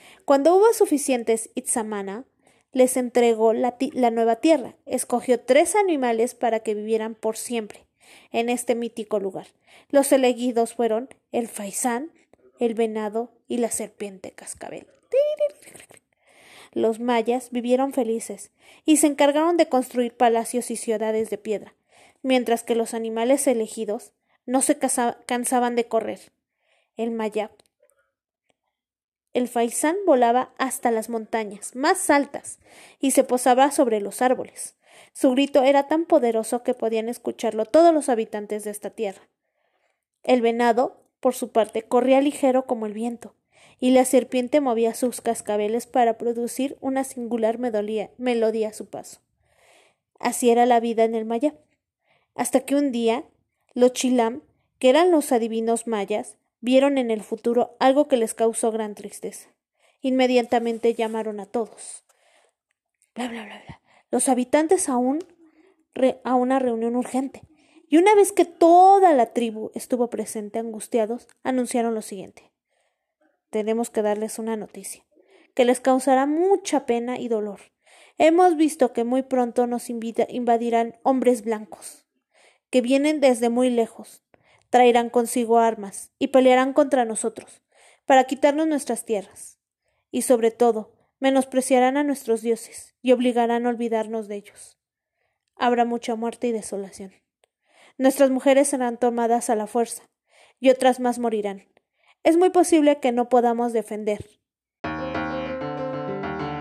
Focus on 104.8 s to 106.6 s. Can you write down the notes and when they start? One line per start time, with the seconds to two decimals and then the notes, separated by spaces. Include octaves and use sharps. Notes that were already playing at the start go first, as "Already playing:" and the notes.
104.84 D#2
104.99 C4
105.14 D#2
105.30 C4
105.46 C4
105.61 D3
105.77 C4
105.93 D3
106.08 G3
106.23 D#2
106.39 D3